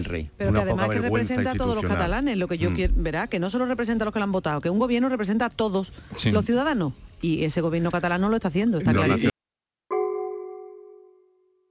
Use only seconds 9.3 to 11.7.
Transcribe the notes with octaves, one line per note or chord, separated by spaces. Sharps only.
F#4 G#4 F#5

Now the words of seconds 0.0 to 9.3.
rey. Pero que además que representa a todos los catalanes, lo que yo Mm. quiero, verá, que no solo representa a los que lo han votado, que un gobierno representa a todos Sí. los ciudadanos. Y ese gobierno catalán no lo está haciendo. Está Los clarísimo.